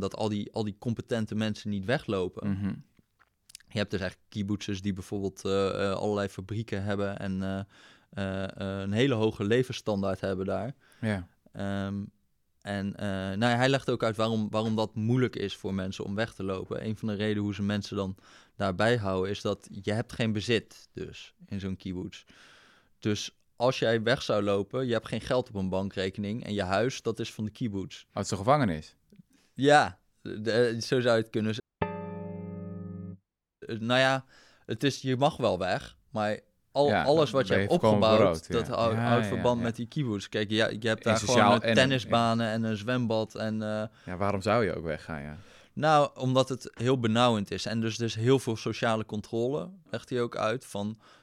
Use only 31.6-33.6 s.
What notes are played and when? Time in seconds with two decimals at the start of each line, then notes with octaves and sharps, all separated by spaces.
31.82 G2 F3 G#4 D5 A5